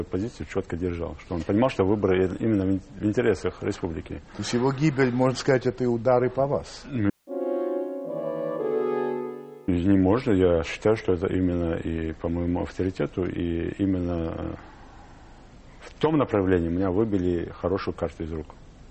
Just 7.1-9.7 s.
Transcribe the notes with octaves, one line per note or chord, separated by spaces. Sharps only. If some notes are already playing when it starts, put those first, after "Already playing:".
C4 C#4 D#4 F4 F#4 C#5
D#2 E3 B4 C#5 D5
D3 B3 F#4 G#4 A4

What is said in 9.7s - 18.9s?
не можно, я считаю, что это именно и по моему авторитету, и именно в том направлении меня выбили хорошую карту из рук.